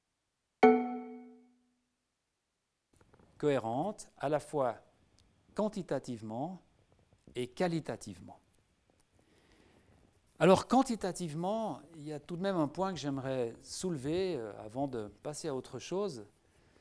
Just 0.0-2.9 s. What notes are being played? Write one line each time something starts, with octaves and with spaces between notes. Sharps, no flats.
B3 A4 F#5 C#7